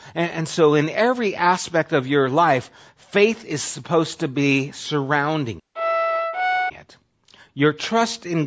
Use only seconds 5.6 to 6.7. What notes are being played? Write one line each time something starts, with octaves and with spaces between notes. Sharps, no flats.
E5
F#5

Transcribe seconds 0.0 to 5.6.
And, and so in every aspect of your life, faith is supposed to be surrounding